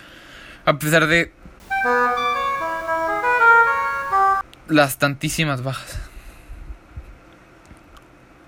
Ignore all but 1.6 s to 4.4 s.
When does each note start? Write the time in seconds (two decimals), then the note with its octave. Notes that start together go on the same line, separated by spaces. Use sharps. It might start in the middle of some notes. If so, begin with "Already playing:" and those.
1.71 G5
1.84 B3
2.17 D6
2.35 C#5
2.60 E4
2.87 E4
3.08 G#4
3.23 B4
3.39 A#4
3.66 C#5
4.11 G4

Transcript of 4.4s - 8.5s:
las tantísimas bajas.